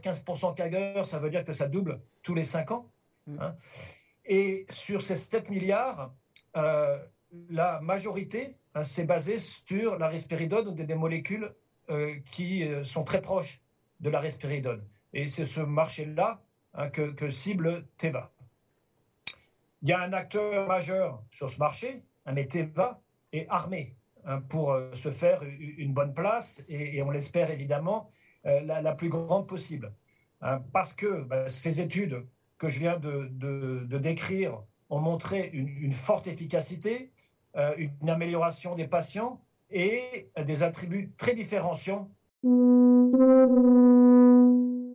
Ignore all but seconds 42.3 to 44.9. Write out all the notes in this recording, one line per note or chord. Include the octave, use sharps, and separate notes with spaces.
B3
C4
B3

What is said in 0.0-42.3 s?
15% CAGR, ça veut dire que ça double tous les 5 ans. Mhm. Et sur ces 7 milliards, la majorité Hein, c'est basé sur la risperidone ou des, molécules euh, qui euh, sont très proches de la risperidone. Et c'est ce marché-là hein, que, cible Teva. Il y a un acteur majeur sur ce marché, mais Teva est armé hein, pour euh, se faire une bonne place et, on l'espère évidemment la, plus grande possible. parce que bah, ces études que je viens de, décrire ont montré une forte efficacité, euh, une amélioration des patients et des attributs très différenciants